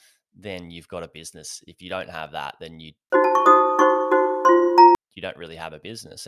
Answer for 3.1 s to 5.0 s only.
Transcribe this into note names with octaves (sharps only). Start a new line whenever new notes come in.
D#4 F#4 C5
A5
C#6
D#4 F#4 C5 D#6
D#4 F#4 C5 C#6
D#4 F#4 C5
F4 C5 C6
F4 A#5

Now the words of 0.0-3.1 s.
then you've got a business. If you don't have that, then you